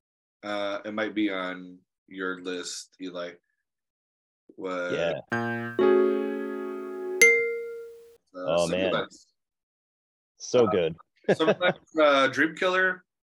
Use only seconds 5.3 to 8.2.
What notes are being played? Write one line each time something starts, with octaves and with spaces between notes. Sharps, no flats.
A#2 G6
A3 C#4 F#4 G#4
A#4 C7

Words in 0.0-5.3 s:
uh, it might be on your list, Eli. Was, Yeah.